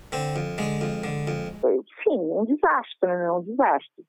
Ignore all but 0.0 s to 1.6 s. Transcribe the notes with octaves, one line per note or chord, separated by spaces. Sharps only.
D3 C4
F2
D3 G#3
F2
D3
F2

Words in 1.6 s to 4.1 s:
enfim, um desastre, né? Um desastre.